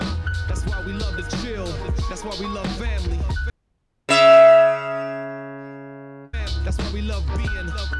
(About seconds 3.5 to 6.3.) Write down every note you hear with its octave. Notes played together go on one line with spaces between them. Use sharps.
C#3 E5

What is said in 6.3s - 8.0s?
That's why we love being